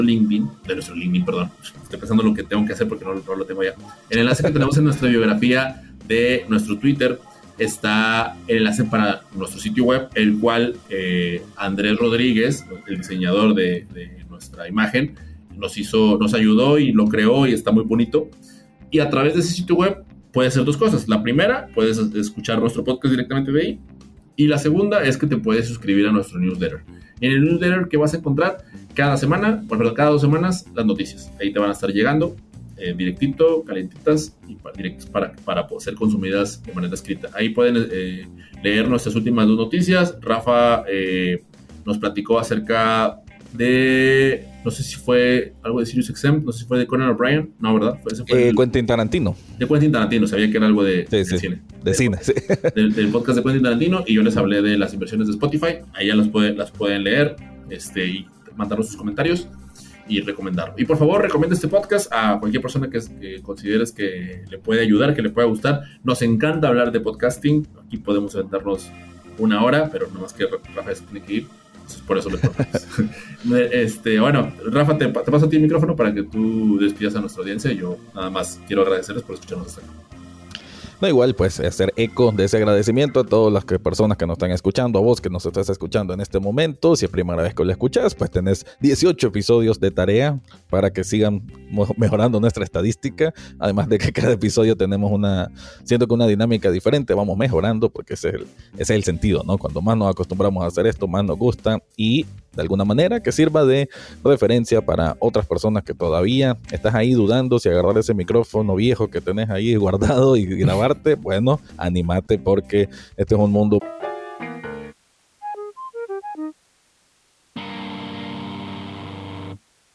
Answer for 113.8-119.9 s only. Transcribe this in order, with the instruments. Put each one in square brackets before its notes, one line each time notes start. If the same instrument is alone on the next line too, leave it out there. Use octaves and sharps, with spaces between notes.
[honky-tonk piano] E4 D#5
F4 F#4 G#4 D5 G#5
E3 A#3 B3 A#6 C7 D7
D2 A#4 F#6
[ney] G#5
G#4
C6
A#4
G4
G#5
D#4
[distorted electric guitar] G2 A#3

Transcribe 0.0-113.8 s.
LinkedIn, de nuestro LinkedIn, perdón, estoy pensando lo que tengo que hacer porque no, no lo tengo ya. El enlace que tenemos en nuestra biografía de nuestro Twitter está el enlace para nuestro sitio web, el cual eh, Andrés Rodríguez, el diseñador de, nuestra imagen, nos hizo, nos ayudó y lo creó y está muy bonito. Y a través de ese sitio web puedes hacer dos cosas. La primera, puedes escuchar nuestro podcast directamente de ahí. Y la segunda es que te puedes suscribir a nuestro newsletter. En el newsletter que vas a encontrar cada semana, por cada dos semanas, las noticias. Ahí te van a estar llegando eh, directito, calentitas y para, para, ser consumidas de manera escrita. Ahí pueden eh, leer nuestras últimas dos noticias. Rafa eh, nos platicó acerca de no sé si fue algo de Sirius XM, no sé si fue de Conan O'Brien, no, ¿verdad? Ese fue eh, Quentin Tarantino. De Quentin Tarantino, sabía que era algo de, cine. De cine, sí. Del, podcast de Quentin Tarantino y yo les hablé de las inversiones de Spotify, ahí ya las, las pueden leer este, y mandarnos sus comentarios y recomendarlo. Y por favor, recomienda este podcast a cualquier persona que, consideres que le puede ayudar, que le pueda gustar. Nos encanta hablar de podcasting, aquí podemos aventarnos una hora, pero nada más que Rafa tiene que ir por eso le este, bueno, Rafa, te, te, paso a ti el micrófono para que tú despidas a nuestra audiencia. Yo nada más quiero agradecerles por escucharnos hasta acá. Da igual, pues, hacer eco de ese agradecimiento a todas las personas que nos están escuchando, a vos que nos estás escuchando en este momento. Si es primera vez que lo escuchas, pues tenés 18 episodios de tarea para que sigan mejorando nuestra estadística. Además de que cada episodio tenemos una, siento que una dinámica diferente, vamos mejorando porque ese es el, ese es el sentido, ¿no? Cuando más nos acostumbramos a hacer esto, más nos gusta y de alguna manera que sirva de referencia para otras personas que todavía estás ahí dudando si agarrar ese micrófono viejo que tenés ahí guardado y grabarte, bueno, animate porque este es un mundo